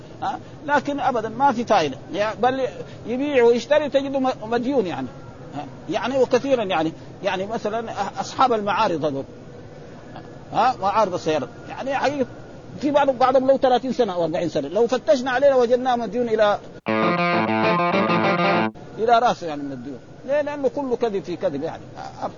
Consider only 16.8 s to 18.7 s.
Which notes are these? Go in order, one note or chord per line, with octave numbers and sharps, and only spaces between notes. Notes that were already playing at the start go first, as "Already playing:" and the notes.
A2
F3
F3
A2
A2
F3 A3
F3
A2 G3
A2 F3
F3 G3
F3
G3
A2